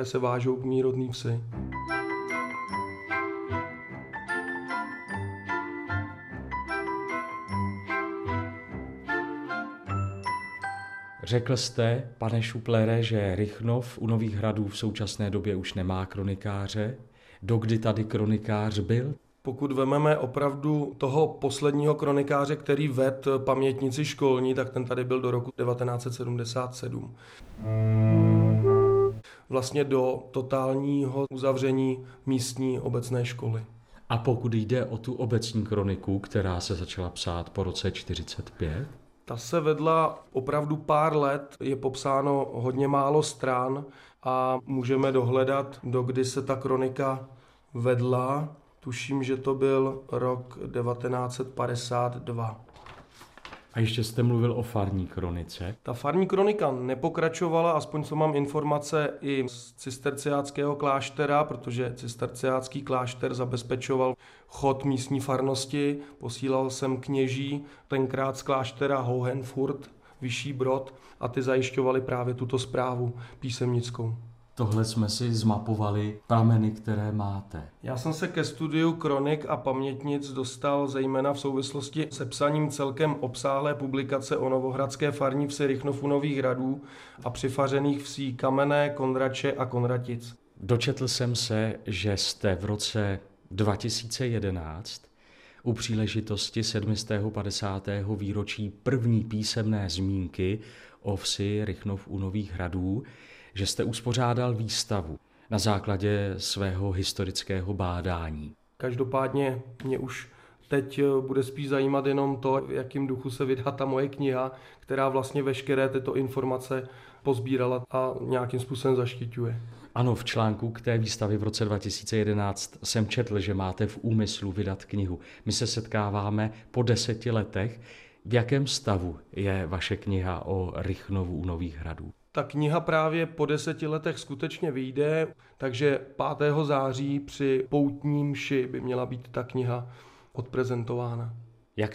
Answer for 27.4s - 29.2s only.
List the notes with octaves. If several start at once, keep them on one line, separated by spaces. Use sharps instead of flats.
A2
E3
G4